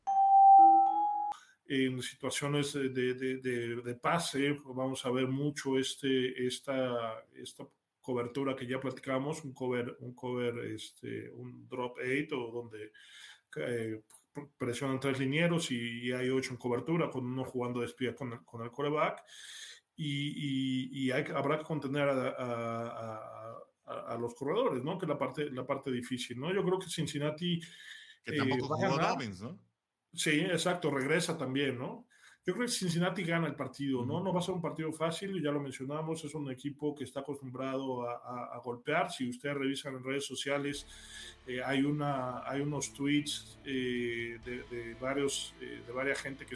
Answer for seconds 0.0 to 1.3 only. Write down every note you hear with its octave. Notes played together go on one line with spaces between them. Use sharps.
G5
E4
G#5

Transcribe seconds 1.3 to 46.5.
En situaciones de, de, de, de, pase, vamos a ver mucho este, esta, esta cobertura que ya platicamos, un cover, un cover, este, un drop 8, o donde eh, presionan tres linieros y, y, hay ocho en cobertura, con uno jugando de espía con el, con el coreback. Y, y, y hay, habrá que contener a, a, a, a, los corredores, ¿no? Que es la parte, la parte difícil, ¿no? Yo creo que Cincinnati que tampoco eh, jugó Dobbins, ¿no? Sí, exacto, regresa también, ¿no? Yo creo que Cincinnati gana el partido, ¿no? No va a ser un partido fácil, ya lo mencionamos, es un equipo que está acostumbrado a, a, a golpear. Si ustedes revisan en redes sociales, eh, hay, una, hay unos tweets eh, de, de, varios, eh, de varias gente que